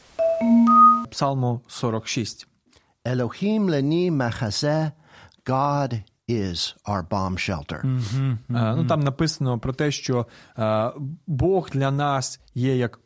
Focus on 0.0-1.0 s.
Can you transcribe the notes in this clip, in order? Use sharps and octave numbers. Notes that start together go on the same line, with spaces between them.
E5
A#3
D#6